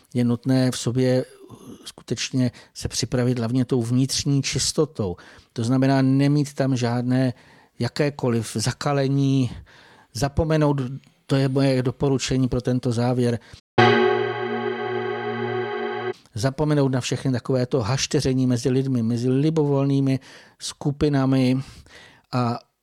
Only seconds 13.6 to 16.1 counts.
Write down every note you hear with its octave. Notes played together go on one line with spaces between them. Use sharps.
A#2 F#4 G#4 G6 B6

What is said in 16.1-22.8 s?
Zapomenout na všechny takovéto hašteření mezi lidmi, mezi libovolnými skupinami a